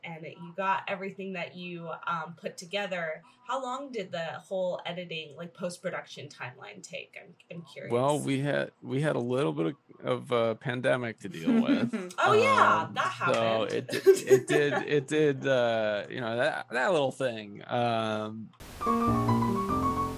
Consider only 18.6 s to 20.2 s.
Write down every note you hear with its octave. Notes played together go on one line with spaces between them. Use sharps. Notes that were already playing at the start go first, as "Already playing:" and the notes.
D6
A#3 C#6
D6
A#1
C#6
A#2 B5
B5
G3
C#6
F1 D6
C#6
F1
C#6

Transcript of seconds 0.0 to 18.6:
and you got everything that you um, put together how long did the whole editing like post-production timeline take i'm, I'm curious Well, we had we had a little bit of, of uh, pandemic to deal with. oh yeah Um, that happened So it did, it did it did uh, you know that that little thing. Um,